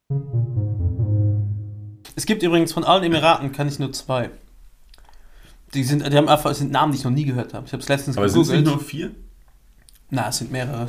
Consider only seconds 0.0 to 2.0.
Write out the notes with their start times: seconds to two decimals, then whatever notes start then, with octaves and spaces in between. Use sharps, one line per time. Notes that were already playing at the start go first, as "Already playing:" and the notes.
0.10 C#3
0.33 A#2
0.56 G#2
0.79 F2
0.99 A#2
1.03 G#2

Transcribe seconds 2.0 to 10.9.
Es gibt übrigens von allen Emiraten kann ich nur zwei. Die sind, die haben einfach, sind Namen, die ich noch nie gehört habe. Ich habe es letztens Aber sind es nicht nur vier? Na, es sind mehrere.